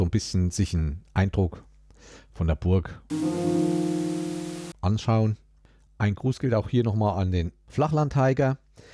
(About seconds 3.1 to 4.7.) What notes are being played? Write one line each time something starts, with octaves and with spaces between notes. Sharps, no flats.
D#3
F3
F3
D#3